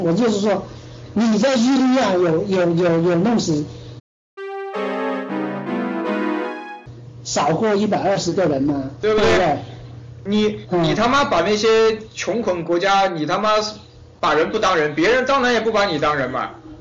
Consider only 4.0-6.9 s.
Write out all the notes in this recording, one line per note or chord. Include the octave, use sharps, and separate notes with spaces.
G4
G3 C4 G#4 A4 C#5 D#5
C#3 G3 B3 D#4
G3 A3 B3 E4 F4
G#3 B3 D#4 F4 F#4 B4
G#5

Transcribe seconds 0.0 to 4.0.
我就是说，你在叙利亚有有有有弄死